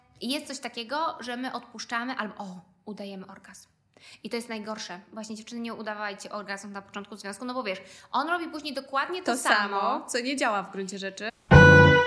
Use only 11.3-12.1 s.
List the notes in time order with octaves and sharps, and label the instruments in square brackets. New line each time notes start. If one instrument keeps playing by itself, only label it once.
[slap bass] F#2 D3 F3 G#3 [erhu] B4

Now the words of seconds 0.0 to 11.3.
jest coś takiego, że my odpuszczamy albo o, udajemy orgazm. I to jest najgorsze. Właśnie dziewczyny nie udawajcie orgazm na początku związku, no bo wiesz, on robi później dokładnie to, To samo, co nie działa w gruncie rzeczy.